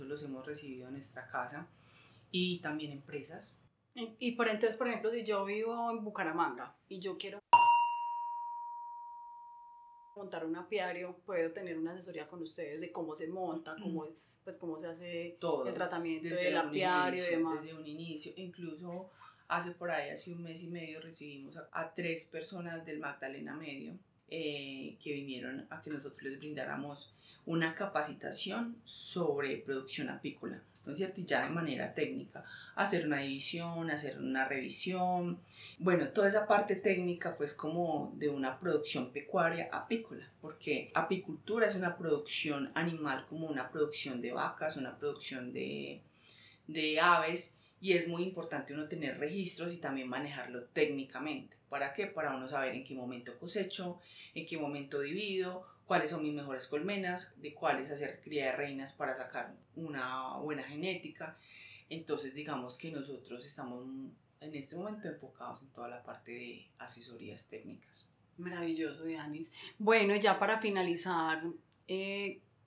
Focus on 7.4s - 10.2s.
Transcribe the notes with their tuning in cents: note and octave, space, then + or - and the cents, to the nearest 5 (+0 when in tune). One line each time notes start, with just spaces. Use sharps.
A#5 +35